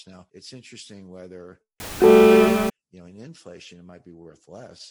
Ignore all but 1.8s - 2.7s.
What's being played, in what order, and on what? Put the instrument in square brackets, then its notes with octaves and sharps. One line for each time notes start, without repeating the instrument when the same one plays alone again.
[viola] G3 A3 [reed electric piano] F#4 A4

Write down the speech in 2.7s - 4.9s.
you know, in inflation, it might be worth less.